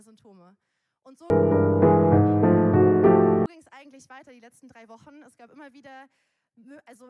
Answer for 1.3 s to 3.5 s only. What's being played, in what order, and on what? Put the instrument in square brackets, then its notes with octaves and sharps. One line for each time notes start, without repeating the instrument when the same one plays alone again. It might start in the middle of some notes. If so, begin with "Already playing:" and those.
Already playing: [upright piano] G2 E3 G#3 A#4
G2 A#4
E3 G#3 G#4
G#2
F3 A3
G#2 F#4
F3 A3 G4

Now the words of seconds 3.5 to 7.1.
ging es eigentlich weiter die letzten drei Wochen. Es gab immer wieder also